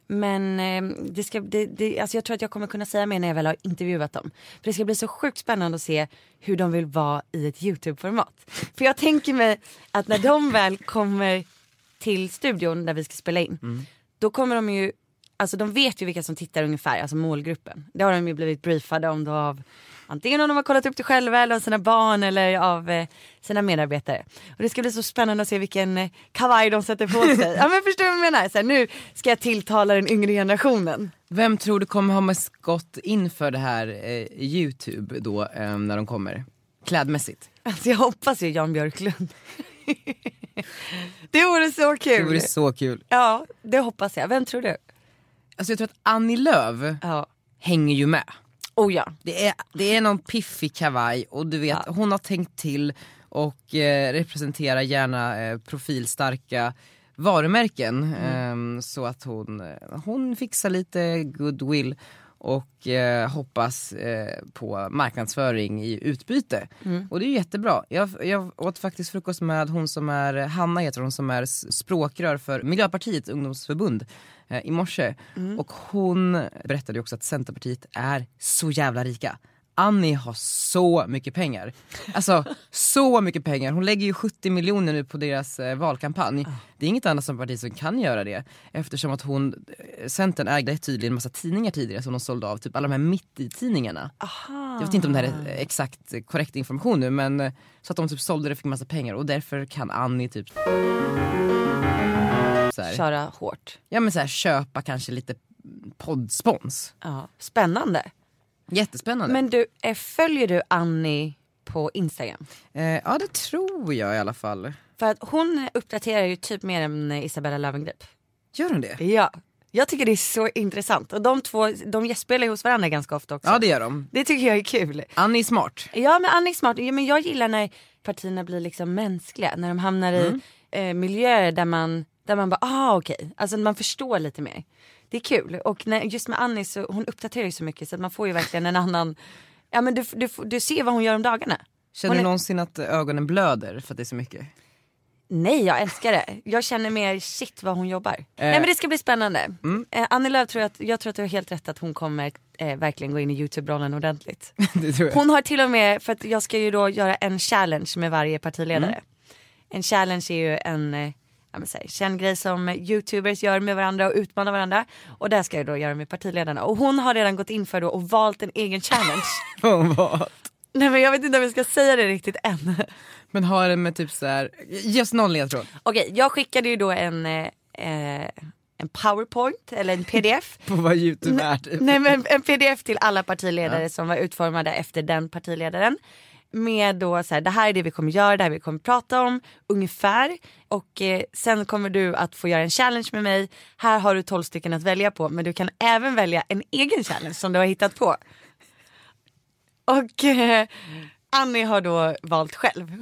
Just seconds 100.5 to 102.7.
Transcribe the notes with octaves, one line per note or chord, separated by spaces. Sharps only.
D#5
F#3 A#4 C#5
A#3
C#3
D#2
F#3
A#3
C#3
D#2
G#3
C#2
B2
D#5